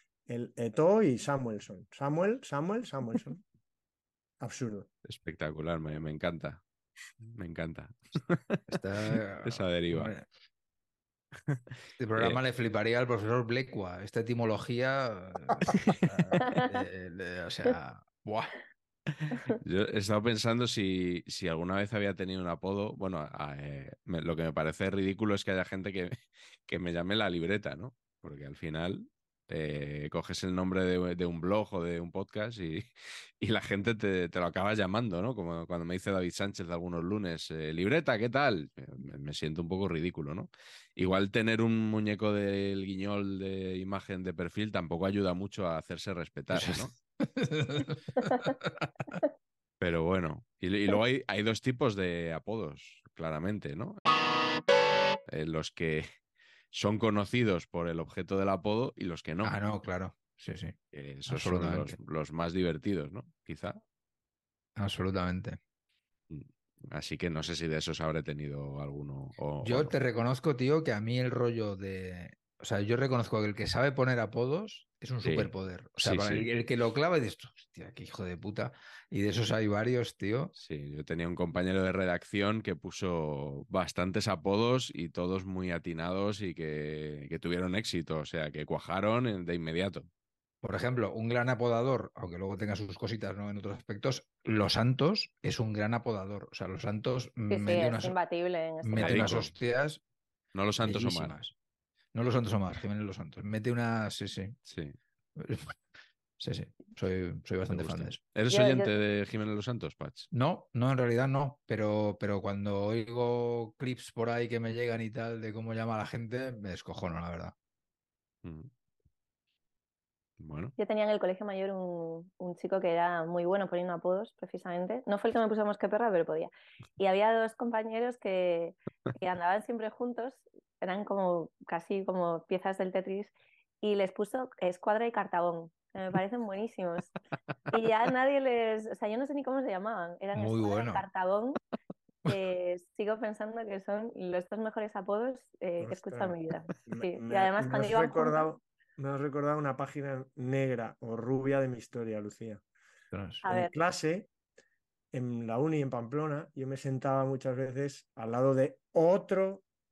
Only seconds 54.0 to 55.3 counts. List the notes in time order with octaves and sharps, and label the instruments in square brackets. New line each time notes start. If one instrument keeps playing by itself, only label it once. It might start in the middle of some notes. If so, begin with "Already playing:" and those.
[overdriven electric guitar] D#3 B3 [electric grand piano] C#6 D#6
[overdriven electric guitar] G3 A4 [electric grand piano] B4 C#5